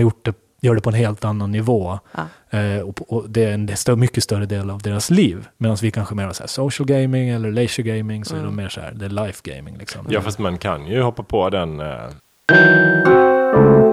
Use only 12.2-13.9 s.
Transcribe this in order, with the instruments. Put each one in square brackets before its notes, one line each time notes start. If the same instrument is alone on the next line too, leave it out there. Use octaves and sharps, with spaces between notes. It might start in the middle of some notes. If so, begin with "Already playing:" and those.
[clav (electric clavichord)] D#3 E3 F#3 [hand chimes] G6
[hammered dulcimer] C4 F#4 F#5
[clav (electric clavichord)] C#2 E4 D5 [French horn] A3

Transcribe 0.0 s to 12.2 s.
har gjort det, gör det på en helt annan nivå. Eh, och, och det är en stö- mycket större del av deras liv. Medan vi kanske mer har så här social gaming eller leisure gaming, så är de mer så här, det är life gaming. Liksom. Ja, fast man kan ju hoppa på den eh,